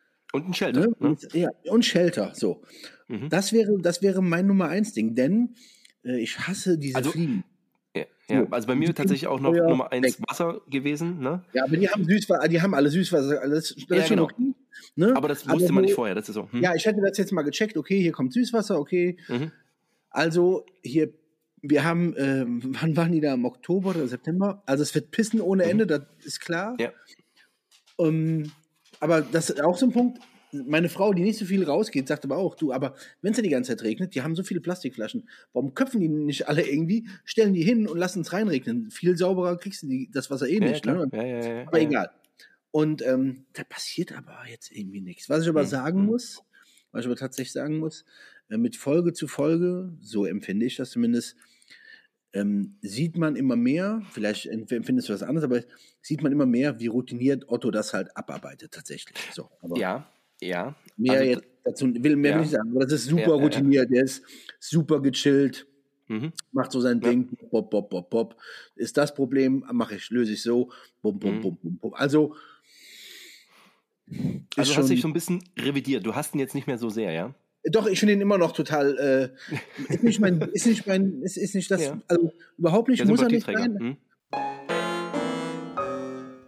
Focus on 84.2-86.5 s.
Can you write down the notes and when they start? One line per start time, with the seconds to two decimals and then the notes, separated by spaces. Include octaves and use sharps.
84.33 C#3 G#5 A5
84.69 F3 A3 C#4 F4 B4
85.14 E3 A#3 C4 D4
85.77 C3 C#5 D#6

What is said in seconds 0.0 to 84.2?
und ein Shelter. Ne? Ne? Ja, und Shelter, so. Mhm. Das wäre, das wäre mein Nummer eins Ding, denn äh, ich hasse diese also, Fliegen. Ja, ja, also bei mir tatsächlich auch noch Feuer Nummer eins weg. Wasser gewesen, ne? Ja, aber die haben Süßwasser, die haben alle Süßwasser, alles, das ja, ist schon genau. okay. Ne? Aber das wusste aber man nicht vorher, das ist so. Hm. Ja, ich hätte das jetzt mal gecheckt, okay, hier kommt Süßwasser, okay. Mhm. Also hier, wir haben, äh, wann waren die da, im Oktober oder September? Also es wird pissen ohne mhm. Ende, mhm. das ist klar. Ja. Um, ähm, aber das ist auch so ein Punkt. Meine Frau, die nicht so viel rausgeht, sagt aber auch, du, aber wenn es ja die ganze Zeit regnet, die haben so viele Plastikflaschen, warum köpfen die nicht alle irgendwie, stellen die hin und lassen es reinregnen? Viel sauberer kriegst du die, das Wasser eh ja, nicht. Ne? Ja, ja, aber egal. Und ähm, da passiert aber jetzt irgendwie nichts. Was ich aber mhm. sagen hm. muss, was ich aber tatsächlich sagen muss, äh, mit Folge zu Folge, so empfinde ich das zumindest, ähm, sieht man immer mehr, vielleicht empfindest du was anderes, aber sieht man immer mehr, wie routiniert Otto das halt abarbeitet tatsächlich. So, aber ja, ja. Mehr also, jetzt dazu will mehr ja. nicht sagen, aber das ist super ja, routiniert, ja, der ist super gechillt. Mhm. Macht so sein Ding, bop, bop, bop, bop. Ist das Problem, mache ich, löse ich so, bum, bum, mhm. bum, bum, bum. Also, also du hast dich so ein bisschen revidiert. Du hast ihn jetzt nicht mehr so sehr, ja? Doch, ich finde ihn immer noch total. Äh, ist nicht mein, ist nicht mein, ist, ist nicht das. Ja. Also überhaupt nicht. muss er nicht sein. Hm?